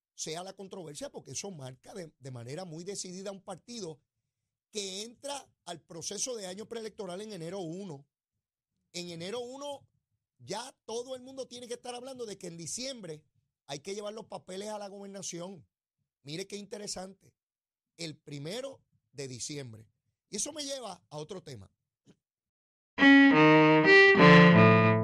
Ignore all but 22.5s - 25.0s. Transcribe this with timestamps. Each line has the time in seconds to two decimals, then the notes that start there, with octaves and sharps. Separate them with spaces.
22.99 C#4
23.34 D#3
23.87 G4
24.17 D3 F3
24.54 A2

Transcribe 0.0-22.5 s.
sea la controversia, porque eso marca de, manera muy decidida un partido que entra al proceso de año preelectoral en enero 1. En enero 1 ya todo el mundo tiene que estar hablando de que en diciembre hay que llevar los papeles a la gobernación. Mire qué interesante. El primero de diciembre. Y eso me lleva a otro tema.